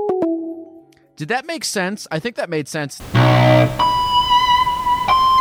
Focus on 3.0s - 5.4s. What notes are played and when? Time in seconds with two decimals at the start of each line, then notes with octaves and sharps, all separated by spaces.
3.15 B1
3.80 B5
5.09 C6